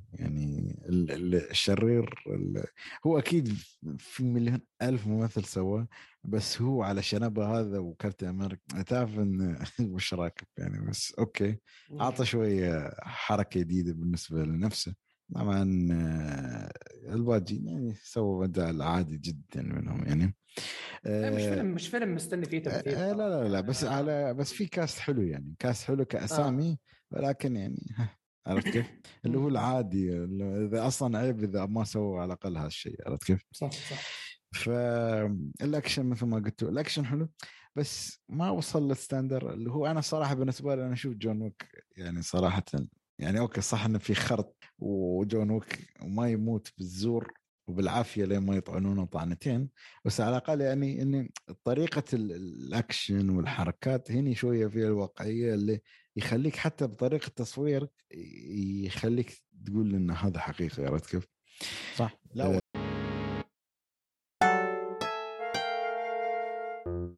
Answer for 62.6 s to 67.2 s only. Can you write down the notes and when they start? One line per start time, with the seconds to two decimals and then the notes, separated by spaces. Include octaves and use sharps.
62.75 D2 G#2 G#3 A#3 C#4
64.41 F#3 G3 A4 F#5 C6
65.01 A4 E5 G#5
65.40 A3 A#4 F5
65.54 G5
66.86 F2